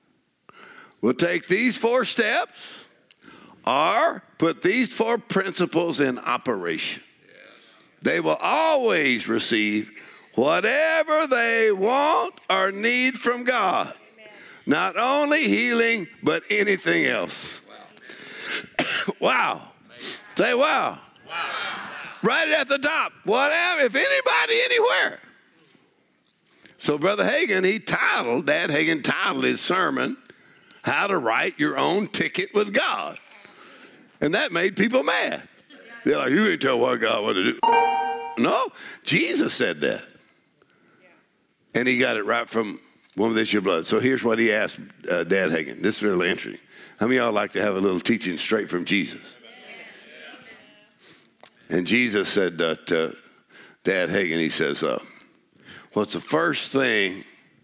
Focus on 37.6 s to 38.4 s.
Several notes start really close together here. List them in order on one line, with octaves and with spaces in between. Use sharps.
A#5 A#4 G5